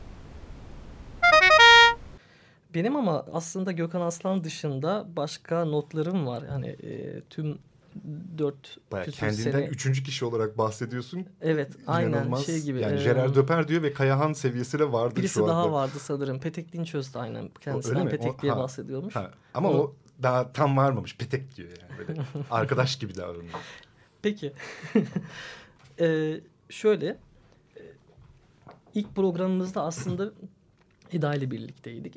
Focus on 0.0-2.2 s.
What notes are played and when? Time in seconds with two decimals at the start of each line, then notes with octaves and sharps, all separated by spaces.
1.23 F5
1.32 D#5
1.41 F#4
1.50 D#5
1.59 A#4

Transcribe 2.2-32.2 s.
Benim ama aslında Gökhan Aslan dışında başka notlarım var. Yani e, tüm dört Bayağı kendinden sene. üçüncü kişi olarak bahsediyorsun. Evet aynen İnanılmaz. şey gibi. Yani e, Gerard Döper diyor ve Kayahan seviyesine vardı Birisi şu anda. daha vardı sanırım. Petek Dinçöz de aynen. Kendisinden mi? Petek O- diye ha. bahsediyormuş. Ha, ama Onu- o daha tam varmamış. Petek diyor yani. Böyle arkadaş gibi davranıyor. Peki. Ee, şöyle. e, ilk programımızda aslında Eda ile birlikteydik.